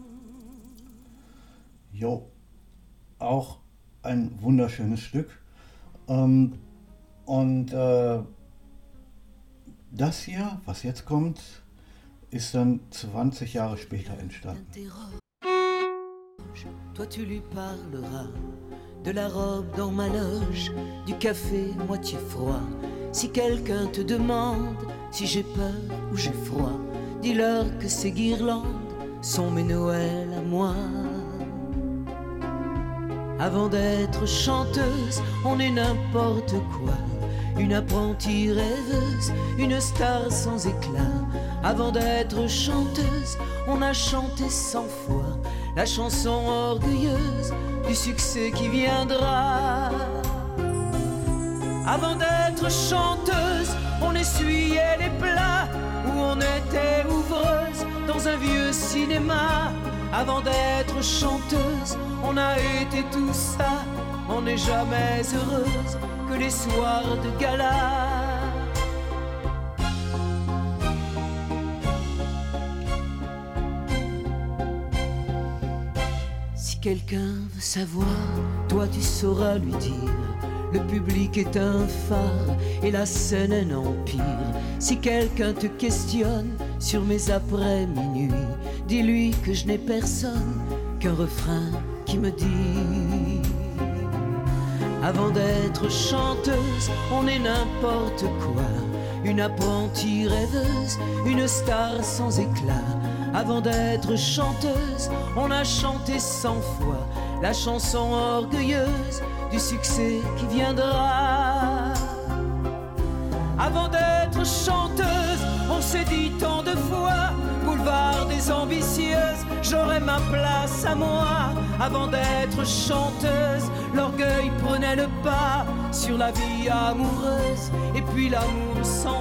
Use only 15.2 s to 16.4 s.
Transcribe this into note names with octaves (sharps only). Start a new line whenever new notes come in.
F#4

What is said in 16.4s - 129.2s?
Toi tu lui parleras de la robe dans ma loge, du café moitié froid. Si quelqu'un te demande si j'ai peur ou j'ai froid, Dis-leur que ces guirlandes sont mes Noëls à moi. Avant d'être chanteuse, on est n'importe quoi. Une apprentie rêveuse, une star sans éclat. Avant d'être chanteuse, on a chanté cent fois la chanson orgueilleuse du succès qui viendra. Avant d'être chanteuse, on essuyait les plats on était ouvreuse dans un vieux cinéma. Avant d'être chanteuse, on a été tout ça. On n'est jamais heureuse que les soirs de gala. Si quelqu'un veut savoir, toi tu sauras lui dire. Le public est un phare et la scène un empire. Si quelqu'un te questionne sur mes après-minuit, dis-lui que je n'ai personne qu'un refrain qui me dit. Avant d'être chanteuse, on est n'importe quoi. Une apprentie rêveuse, une star sans éclat. Avant d'être chanteuse, on a chanté cent fois la chanson orgueilleuse du succès qui viendra. Avant d'être chanteuse, on s'est dit tant de fois, boulevard des ambitieuses, j'aurais ma place à moi. Avant d'être chanteuse, l'orgueil prenait le pas sur la vie amoureuse, et puis l'amour s'en